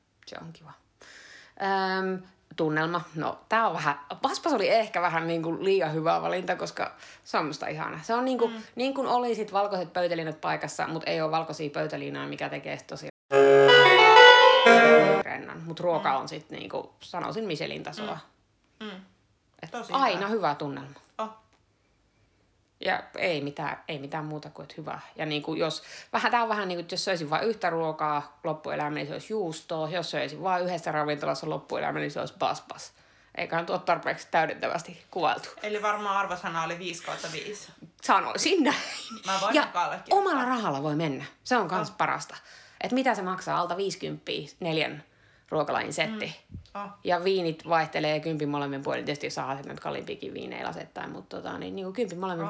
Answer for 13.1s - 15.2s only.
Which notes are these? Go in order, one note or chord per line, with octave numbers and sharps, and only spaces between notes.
C#3
B4
F#4
A4
B4
C5
A#3
D#3
G3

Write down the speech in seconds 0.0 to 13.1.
Se on kiva. Öm, tunnelma. No, tää on vähän, Paspas oli ehkä vähän niin kuin liian hyvä valinta, koska se on musta ihana. Se on niin kuin, mm. niin kuin olisit valkoiset pöytäliinat paikassa, mutta ei ole valkoisia pöytäliinoja, mikä tekee sit tosi